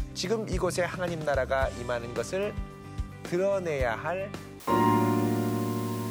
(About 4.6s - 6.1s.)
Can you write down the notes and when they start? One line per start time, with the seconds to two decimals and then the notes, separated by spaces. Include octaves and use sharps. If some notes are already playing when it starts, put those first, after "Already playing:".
4.67 A2 F#3 A#3 D4 F4 A#5 C6